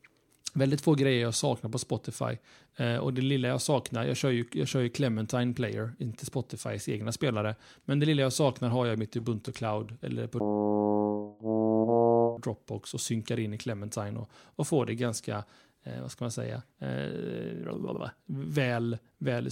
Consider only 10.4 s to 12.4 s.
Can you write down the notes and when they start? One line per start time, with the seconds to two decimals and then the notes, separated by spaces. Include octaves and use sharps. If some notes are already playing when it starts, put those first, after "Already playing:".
Already playing: G#2
11.43 A2
11.86 A#2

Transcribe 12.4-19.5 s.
Dropbox och synkar in i Clementine och, och får det ganska eh, vad ska man säga, eh, väl, väl